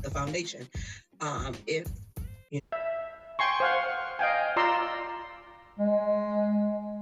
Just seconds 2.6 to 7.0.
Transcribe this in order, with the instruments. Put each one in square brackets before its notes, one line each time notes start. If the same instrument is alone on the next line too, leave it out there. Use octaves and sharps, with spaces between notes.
[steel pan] E5
G5 G#5 C6 C#6
C5 F5 F#5
D#5 F5 G5 G#5
F4 D5 A#5 C6 E6
[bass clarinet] G#3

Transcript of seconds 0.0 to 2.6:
the foundation? Um, if you